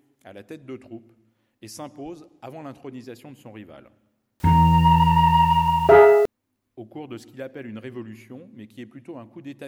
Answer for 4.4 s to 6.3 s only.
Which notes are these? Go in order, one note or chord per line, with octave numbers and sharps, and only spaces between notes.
E2 A#5
G#4 E5 F5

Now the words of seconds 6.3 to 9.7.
au cours de ce qu'il appelle une révolution, mais qui est plutôt un coup d'État